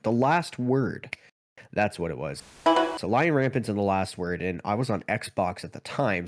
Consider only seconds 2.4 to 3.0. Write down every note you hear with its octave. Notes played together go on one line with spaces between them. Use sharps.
E3 E4
F#3 F#4